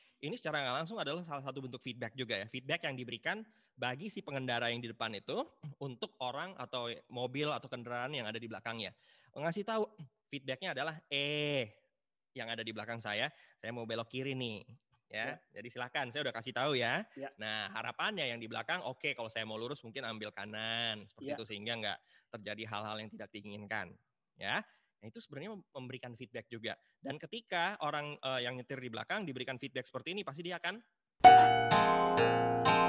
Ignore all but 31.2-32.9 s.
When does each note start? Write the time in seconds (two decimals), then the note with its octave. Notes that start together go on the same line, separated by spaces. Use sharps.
31.24 A#2 F#5
31.71 F3 G#3 C4
32.17 A#2
32.65 F3 G#3 C4